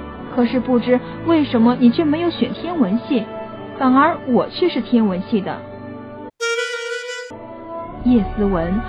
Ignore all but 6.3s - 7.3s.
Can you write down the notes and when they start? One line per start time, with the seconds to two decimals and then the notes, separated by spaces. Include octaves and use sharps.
6.40 A#4
6.56 B4
6.73 A#4
6.89 B4
7.06 B4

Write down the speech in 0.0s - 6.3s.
可是不知为什么你却没有选天文系，反而我却是天文系的。”